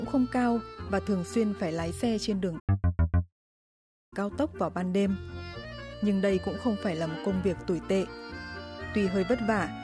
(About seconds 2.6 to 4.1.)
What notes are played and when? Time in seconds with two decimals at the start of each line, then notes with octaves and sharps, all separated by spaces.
2.69 G2
2.84 F2
2.99 E2
3.14 F2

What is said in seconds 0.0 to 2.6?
không cao và thường xuyên phải lái xe trên đường